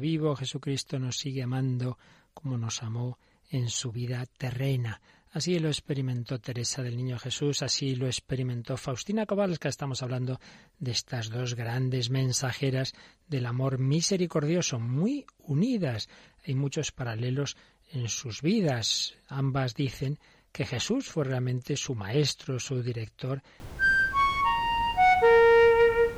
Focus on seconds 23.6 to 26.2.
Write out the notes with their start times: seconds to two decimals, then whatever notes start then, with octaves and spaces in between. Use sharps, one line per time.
23.80 G6
24.14 C#6
24.44 A#5
24.96 F#5
25.22 A#4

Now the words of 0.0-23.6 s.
vivo, Jesucristo nos sigue amando como nos amó en su vida terrena. Así lo experimentó Teresa del Niño Jesús, así lo experimentó Faustina Kowalska. Estamos hablando de estas dos grandes mensajeras del amor misericordioso, muy unidas. Hay muchos paralelos en sus vidas. Ambas dicen que Jesús fue realmente su maestro, su director